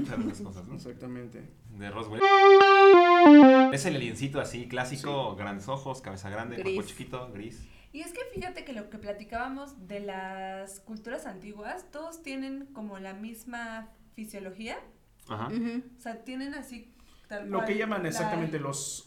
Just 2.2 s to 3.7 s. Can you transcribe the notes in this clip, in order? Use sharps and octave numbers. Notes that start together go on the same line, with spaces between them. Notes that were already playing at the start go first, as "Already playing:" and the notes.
Already playing: G4
G4
F4
D4
C4